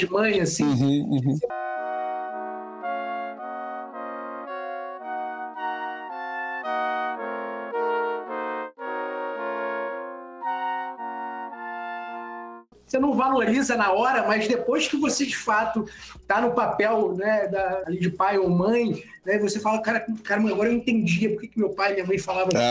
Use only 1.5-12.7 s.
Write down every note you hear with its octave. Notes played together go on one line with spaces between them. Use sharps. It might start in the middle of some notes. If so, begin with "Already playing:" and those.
Already playing: F4 D#5 F#5
A#3 D#4 F#4
A3 D#4 F#4
A3 C#4 F4 C#5 F5
A#3 C#4 F#4 D#5 F#5
A#3 C#4 F4 C5 D#5
C4 F#4 C#5 F5
A#3 D#4 F#4 D#5 F#5
A#3 D#4 F#4 F#5 A#5
C4 F#4 F5 A5
A#3 D#4 F#4 D#5 F#5
A3 C4 F4 A#4 C#5
A3 D#4 F#4 A#4
A#3 D#4 F#4 A4 C5
C4 D#4 F#4 A#4 C#5
A3 C#4 F4
C4 F4
C4 F#4 F#5 A#5
A#3 C#4 F4 F#5 A#5
A#3 F4 F5 A5
A#3 F4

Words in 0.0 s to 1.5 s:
de mãe, assim, uhum, uhum.